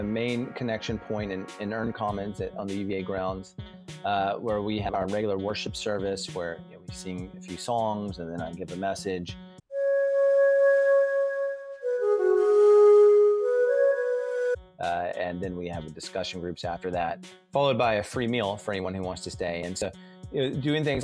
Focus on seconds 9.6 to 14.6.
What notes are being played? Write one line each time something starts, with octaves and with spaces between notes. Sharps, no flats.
C#5
B4
G#4
F#4
G#4
B4
C#5
B4